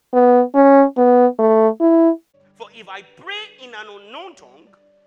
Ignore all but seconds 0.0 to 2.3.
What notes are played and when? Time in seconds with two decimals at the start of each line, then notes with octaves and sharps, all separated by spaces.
0.13 B3
0.55 C#4
0.97 B3
1.39 A3
1.80 E4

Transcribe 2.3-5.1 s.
For if I pray in an unknown tongue,